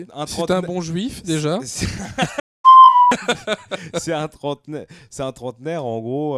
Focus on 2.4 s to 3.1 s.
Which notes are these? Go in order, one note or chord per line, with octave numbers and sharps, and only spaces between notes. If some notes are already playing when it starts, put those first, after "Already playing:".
C6
B5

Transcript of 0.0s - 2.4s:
un C'est un bon juif déjà.